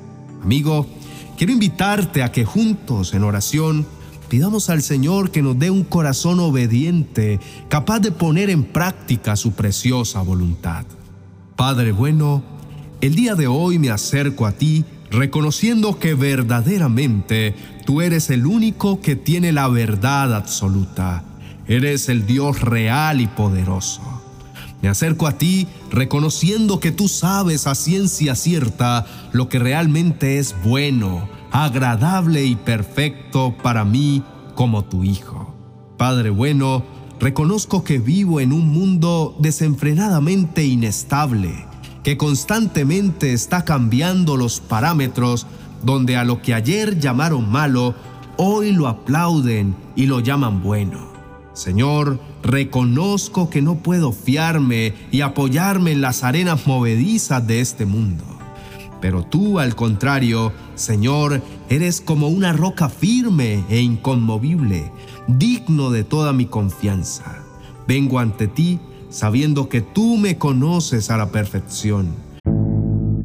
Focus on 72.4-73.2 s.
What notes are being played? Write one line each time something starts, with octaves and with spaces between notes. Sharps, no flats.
G#1 A2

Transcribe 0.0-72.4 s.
Amigo, quiero invitarte a que juntos en oración pidamos al Señor que nos dé un corazón obediente, capaz de poner en práctica su preciosa voluntad. Padre bueno, el día de hoy me acerco a ti reconociendo que verdaderamente tú eres el único que tiene la verdad absoluta. Eres el Dios real y poderoso. Me acerco a ti reconociendo que tú sabes a ciencia cierta lo que realmente es bueno, agradable y perfecto para mí como tu Hijo. Padre bueno, reconozco que vivo en un mundo desenfrenadamente inestable, que constantemente está cambiando los parámetros donde a lo que ayer llamaron malo, hoy lo aplauden y lo llaman bueno. Señor, reconozco que no puedo fiarme y apoyarme en las arenas movedizas de este mundo. Pero tú, al contrario, Señor, eres como una roca firme e inconmovible, digno de toda mi confianza. Vengo ante ti sabiendo que tú me conoces a la perfección.